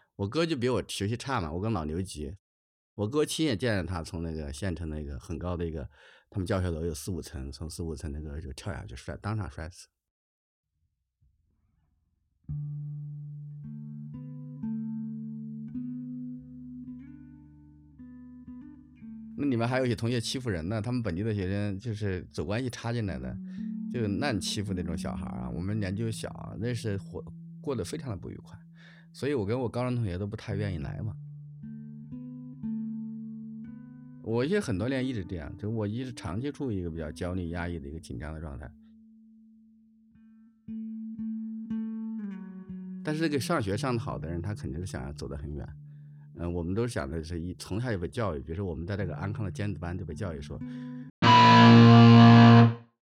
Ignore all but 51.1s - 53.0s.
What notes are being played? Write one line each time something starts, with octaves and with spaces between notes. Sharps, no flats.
A#2 B5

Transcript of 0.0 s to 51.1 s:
我哥就比我学习差嘛，我跟老牛级。我哥亲眼见着他从那个县城那个很高的一个他们教学楼有四五层，从四五层那个就跳下去摔，当场摔死。那里面还有一些同学欺负人呢，他们本地的学生就是走关系插进来的，就乱欺负那种小孩啊。我们年纪又小，那是活过得非常的不愉快，所以我跟我高中同学都不太愿意来嘛。我也很多年一直这样，就我一直长期处于一个比较焦虑、压抑的一个紧张的状态。但是这个上学上的好的人，他肯定是想要走得很远。嗯，我们都想的是，一从小就被教育，比如说我们在这个安康的尖子班就被教育说，